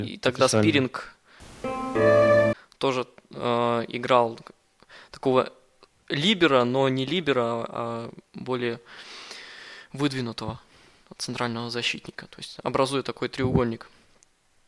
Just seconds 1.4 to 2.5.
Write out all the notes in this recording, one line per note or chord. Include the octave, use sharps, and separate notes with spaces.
C4
A2 A3 D5